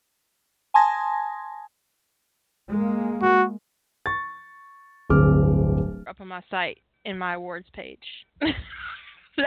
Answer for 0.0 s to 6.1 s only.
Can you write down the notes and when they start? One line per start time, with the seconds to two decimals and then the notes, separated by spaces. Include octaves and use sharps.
0.74 G#5 A5 C6 D#6 G#6 A#6
2.70 G#3 A#3
3.22 F#4
4.06 C#6 A6
5.09 D1 G1 C4 G#4 D6 F6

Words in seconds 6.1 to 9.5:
up on my site in my awards page that